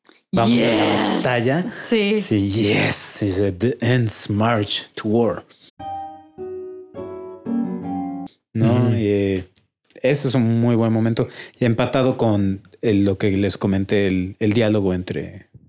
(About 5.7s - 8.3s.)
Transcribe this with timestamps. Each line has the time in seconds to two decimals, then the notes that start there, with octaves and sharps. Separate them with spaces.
5.79 D#4 D#5 G5
6.38 D#4 F#4
6.94 E4 F#4 A4 C#5 F5
7.45 C#3 G3 A#3 A4 A#4
7.64 F#3 B3
7.81 F3 C#4 F5 G5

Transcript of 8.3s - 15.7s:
¿no? Y, eh, ese es un muy buen momento y empatado con el- lo que les comenté, el, el diálogo entre